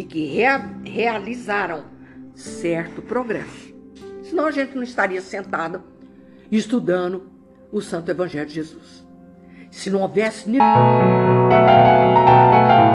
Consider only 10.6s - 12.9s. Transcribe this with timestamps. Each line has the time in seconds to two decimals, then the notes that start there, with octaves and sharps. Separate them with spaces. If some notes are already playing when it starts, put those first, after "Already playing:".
Already playing: A3 G#5 A#5
10.75 B2
11.00 F#3
11.26 B2
11.50 A3 E5 F#5
11.68 F5 G5
11.76 B2
11.85 F#5 G#5
12.02 F#3
12.16 A#5
12.27 B2 G5 A5
12.52 A3 F#5 G#5
12.69 F5 G5
12.78 A2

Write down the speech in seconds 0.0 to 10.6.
que rea realizaram certo progresso. Senão a gente não estaria sentado estudando o Santo Evangelho de Jesus. Se não houvesse em